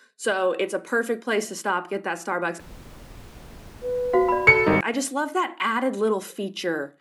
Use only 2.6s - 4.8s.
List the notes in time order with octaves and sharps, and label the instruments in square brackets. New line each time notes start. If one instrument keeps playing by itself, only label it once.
[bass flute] B4
[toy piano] F#4 C5 F5
[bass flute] F#4 [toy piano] D5 B5
[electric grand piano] A4 [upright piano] C#7
[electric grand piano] G#1 G3 D#4 [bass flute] A#4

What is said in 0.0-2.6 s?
So it's a perfect place to stop, get that Starbucks.